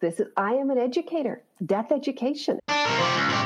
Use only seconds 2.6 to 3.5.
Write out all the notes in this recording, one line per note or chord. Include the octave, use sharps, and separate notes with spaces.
D4
C3 A#4
F3 G4
C#2
C#2 G4